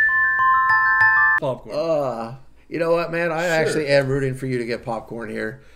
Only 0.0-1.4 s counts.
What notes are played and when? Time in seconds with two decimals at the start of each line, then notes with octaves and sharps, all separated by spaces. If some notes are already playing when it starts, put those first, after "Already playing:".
Already playing: A6
0.09 C6
0.24 G6
0.39 C6
0.54 E6
0.69 A5 A6
0.86 G6
1.01 A5 A6
1.17 D6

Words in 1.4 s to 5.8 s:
popcorn. Uh, you know what, man? I actually am rooting for you to get popcorn here